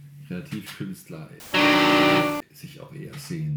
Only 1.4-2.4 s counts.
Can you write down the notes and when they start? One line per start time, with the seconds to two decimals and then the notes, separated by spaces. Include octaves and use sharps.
1.54 D#3 F#3 D4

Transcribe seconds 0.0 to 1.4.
Kreativkünstler